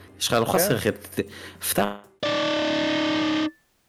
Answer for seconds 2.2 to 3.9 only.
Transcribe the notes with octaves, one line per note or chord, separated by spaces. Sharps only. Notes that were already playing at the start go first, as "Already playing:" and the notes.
D#4 D5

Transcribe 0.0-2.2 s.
יש לך לא כן. חסר, את- פתח